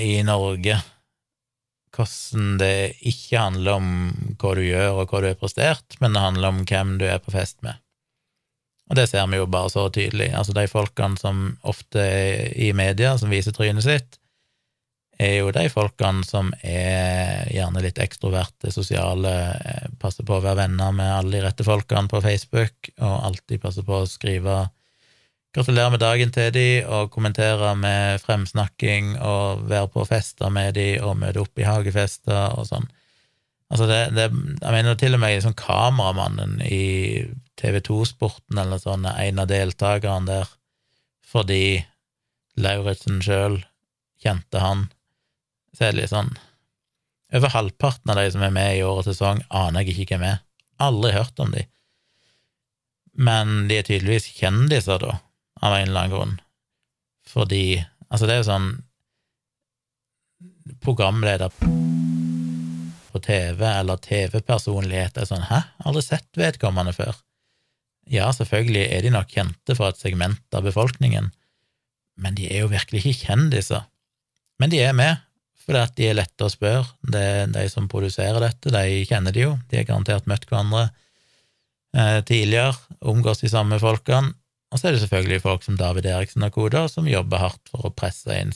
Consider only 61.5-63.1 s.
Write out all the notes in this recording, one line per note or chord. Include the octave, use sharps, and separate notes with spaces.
E3 B3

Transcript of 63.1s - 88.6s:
på TV eller TV-personlighet er sånn Hæ, aldri sett vedkommende før. Ja, selvfølgelig er de nok kjente for et segment av befolkningen, men de er jo virkelig ikke kjendiser. Men de er med, fordi at de er lette å spørre. Det er de som produserer dette, de kjenner de jo, de har garantert møtt hverandre eh, tidligere, omgås de samme folkene, og så er det selvfølgelig folk som David Eriksen og koder, som jobber hardt for å presse inn